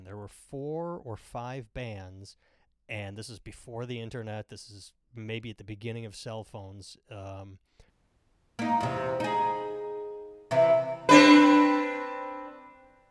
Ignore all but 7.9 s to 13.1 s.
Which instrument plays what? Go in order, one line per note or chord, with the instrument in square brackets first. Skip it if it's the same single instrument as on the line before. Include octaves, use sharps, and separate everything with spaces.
[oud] A#3 D#4
E2 C3
D#4 G#4
C3 E3 E4
[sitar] C4 D4 B4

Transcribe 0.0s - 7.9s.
There were four or five bands, and this is before the internet. This is maybe at the beginning of cell phones, um,